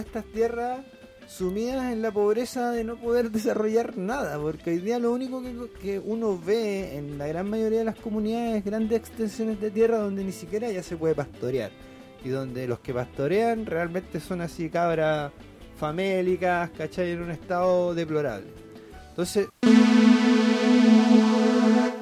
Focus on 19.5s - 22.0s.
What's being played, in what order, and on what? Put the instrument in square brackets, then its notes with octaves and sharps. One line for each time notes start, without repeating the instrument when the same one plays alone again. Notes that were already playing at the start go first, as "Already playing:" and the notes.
[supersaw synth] A3 B3